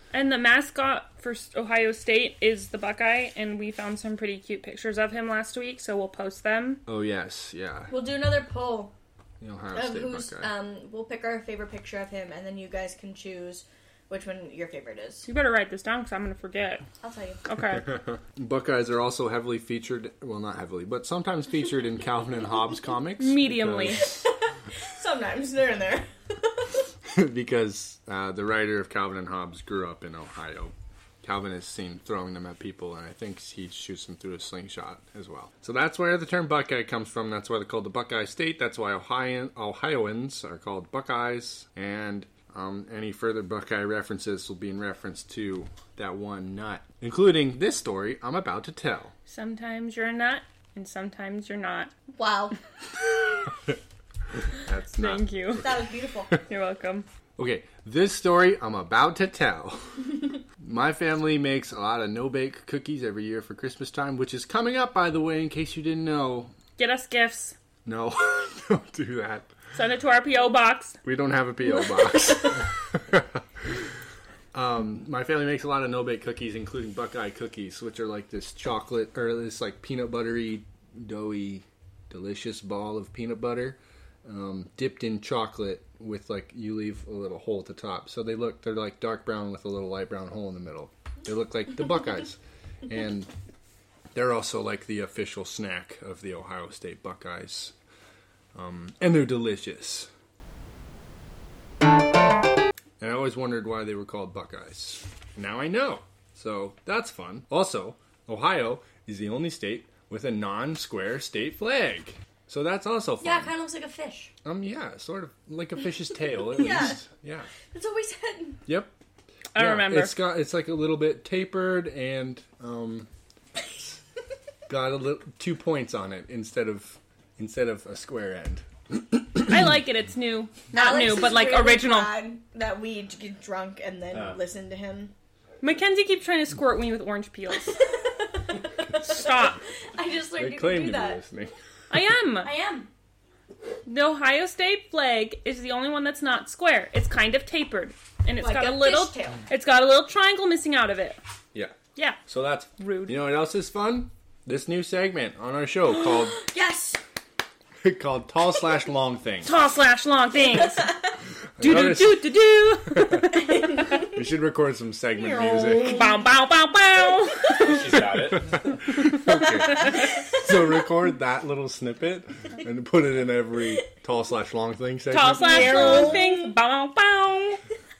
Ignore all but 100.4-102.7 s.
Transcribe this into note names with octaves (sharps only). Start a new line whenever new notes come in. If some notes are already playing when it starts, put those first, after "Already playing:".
D#3 D4 A4
D5
F3 A3 A4 C#5 D5
G#3
G4 C5
G4 G#4